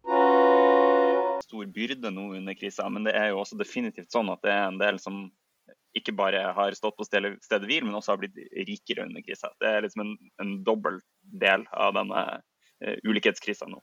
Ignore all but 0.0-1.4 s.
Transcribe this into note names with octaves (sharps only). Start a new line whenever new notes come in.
C#4 F4 F#4 B4 A#5